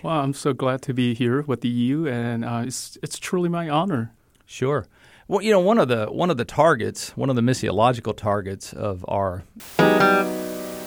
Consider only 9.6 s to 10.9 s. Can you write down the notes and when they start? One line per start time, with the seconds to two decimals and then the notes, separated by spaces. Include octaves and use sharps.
9.79 F#3 G#3 B3 D#4 G4
10.00 G3